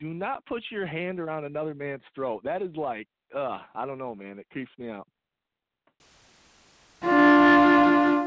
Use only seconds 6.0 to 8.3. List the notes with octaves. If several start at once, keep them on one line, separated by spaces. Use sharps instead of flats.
D4 F4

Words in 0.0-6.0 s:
Do not put your hand around another man's throat. That is like, uh, I don't know, man. It creeps me out.